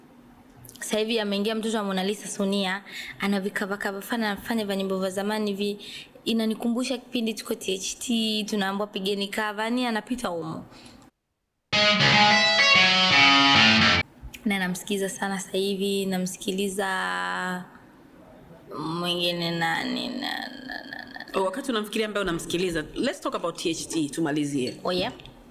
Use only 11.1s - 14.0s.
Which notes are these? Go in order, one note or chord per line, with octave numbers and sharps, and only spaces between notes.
G#3
C#2
G#3
E5
C#5
F#3
C#3
A2
F2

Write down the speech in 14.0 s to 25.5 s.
na namsikiliza sana sasa hivi namsikiliza mwingine nani na, na, na, na. wakati unamfikiria ambaye unamsikiliza let's talk about tht tumalizie Oh, yeah.